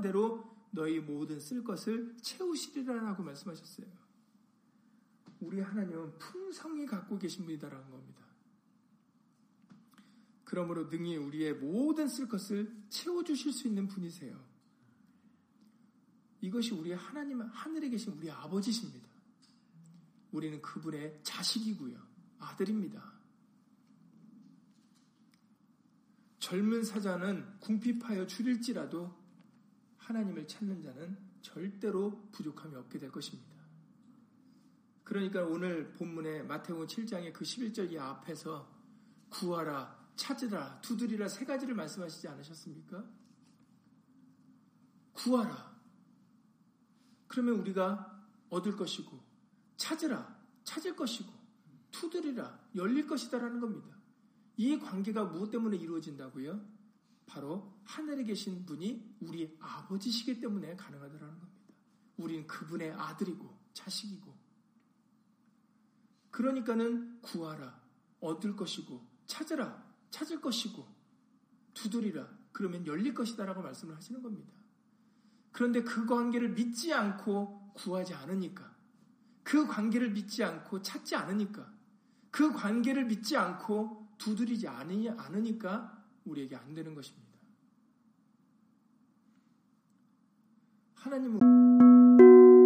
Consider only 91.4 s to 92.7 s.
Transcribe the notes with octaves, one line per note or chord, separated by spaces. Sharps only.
B3
B3
F#4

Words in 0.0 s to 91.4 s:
대로 너희 모든 쓸 것을 채우시리라라고 말씀하셨어요. 우리 하나님은 풍성히 갖고 계신 분이다라는 겁니다. 그러므로 능히 우리의 모든 쓸 것을 채워주실 수 있는 분이세요. 이것이 우리 하나님, 하늘에 계신 우리 아버지십니다. 우리는 그분의 자식이고요. 아들입니다. 젊은 사자는 궁핍하여 줄일지라도 하나님을 찾는 자는 절대로 부족함이 없게 될 것입니다. 그러니까 오늘 본문의 마태복음 7장의 그 11절 이 앞에서 구하라, 찾으라, 두드리라 세 가지를 말씀하시지 않으셨습니까? 구하라. 그러면 우리가 얻을 것이고 찾으라, 찾을 것이고 투드리라, 열릴 것이다라는 겁니다. 이 관계가 무엇 때문에 이루어진다고요? 바로 하늘에 계신 분이 우리 아버지시기 때문에 가능하다라는 겁니다. 우리는 그분의 아들이고 자식이고 그러니까는 구하라, 얻을 것이고 찾으라, 찾을 것이고 두드리라, 그러면 열릴 것이다라고 말씀을 하시는 겁니다. 그런데 그 관계를 믿지 않고 구하지 않으니까 그 관계를 믿지 않고 찾지 않으니까 그 관계를 믿지 않고 두드리지 않으니까 우리에게 안 되는 것입니다. 하나님은